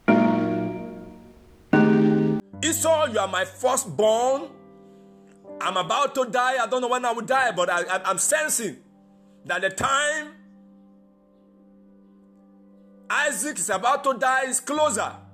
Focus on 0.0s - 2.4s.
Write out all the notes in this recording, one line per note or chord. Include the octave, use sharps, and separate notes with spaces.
A#2 F#3 G#3 A#3 D#4 F#4
D#3 G#3 A3 C4 D#4 G4